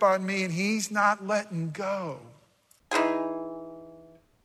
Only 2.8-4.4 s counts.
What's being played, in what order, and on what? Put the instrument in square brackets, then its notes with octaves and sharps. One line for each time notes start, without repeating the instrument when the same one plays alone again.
[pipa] E3 D#4 G#4 G#5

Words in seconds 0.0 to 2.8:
on me and He's not letting go.